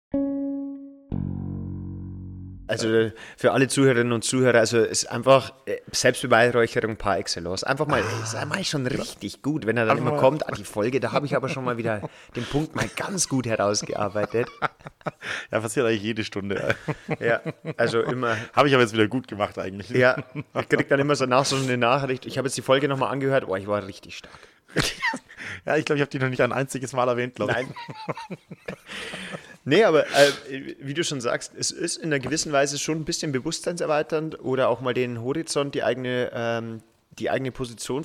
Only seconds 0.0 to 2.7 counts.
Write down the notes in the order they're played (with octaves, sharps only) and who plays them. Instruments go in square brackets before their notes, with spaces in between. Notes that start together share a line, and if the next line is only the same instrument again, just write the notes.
[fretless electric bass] C#4
F#1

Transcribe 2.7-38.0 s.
also für alle Zuhörerinnen und Zuhörer, also es ist einfach äh, Selbstbeweihräucherung par excellence. Einfach mal, das mache ich schon richtig gut, wenn er dann immer mal- kommt, ah, die Folge, da habe ich aber schon mal wieder den Punkt mal ganz gut herausgearbeitet. Ja, passiert eigentlich jede Stunde. Ja, also immer, habe ich aber jetzt wieder gut gemacht eigentlich. ja, ich kriege dann immer so nach so eine Nachricht, ich habe jetzt die Folge nochmal angehört, oh, ich war richtig stark. Ja, ich glaube, ich habe die noch nicht ein einziges Mal erwähnt, glaube ich. Nein. nee, aber äh, wie du schon sagst, es ist in einer gewissen Weise schon ein bisschen bewusstseinserweiternd oder auch mal den Horizont, die eigene, ähm, die eigene Position